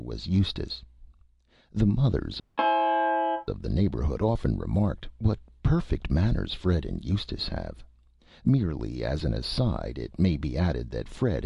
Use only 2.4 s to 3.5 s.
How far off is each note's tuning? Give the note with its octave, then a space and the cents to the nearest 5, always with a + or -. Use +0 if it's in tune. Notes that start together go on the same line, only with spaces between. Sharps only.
E4 +0 C5 +30 G#5 +30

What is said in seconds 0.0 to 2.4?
was Eustace. The mothers